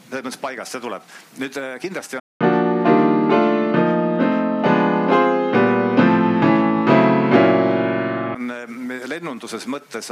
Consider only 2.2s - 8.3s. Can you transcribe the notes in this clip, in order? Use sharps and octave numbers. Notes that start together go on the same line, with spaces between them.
F3 A#3 D4 F#4
D#3 G3 A#3 D4 F4
A3 D4 F4 A4
F3 A#3 D#4
A3 C4 D#4
F3 G#3 B3 D4
C4 F4 G#4 C5
A#2 G3 B3
A2 F3 A3 C4
E3 A3 C#4
C#3 F#3 A3 C4 E4
A#2 F#3 A#3 C#4 E4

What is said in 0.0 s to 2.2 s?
selles mõttes paigas, see tuleb. nüüd kindlasti